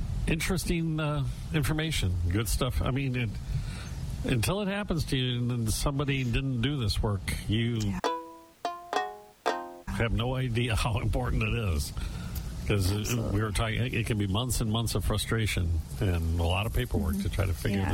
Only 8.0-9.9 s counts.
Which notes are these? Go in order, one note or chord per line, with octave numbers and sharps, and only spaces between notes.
E4 B4
F4
G#3 F#4
F3 C4 D#4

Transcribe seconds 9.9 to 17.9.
have no idea how important it is. Because we were talking, it can be months and months of frustration and a lot of paperwork to try to figure Yeah.